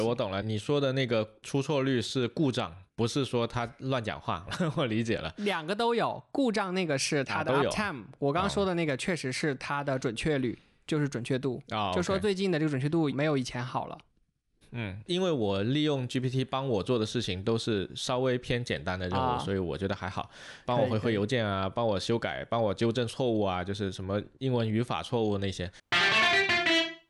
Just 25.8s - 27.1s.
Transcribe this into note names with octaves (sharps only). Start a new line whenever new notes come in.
F3
G3
A3
F4
G4
F4
E4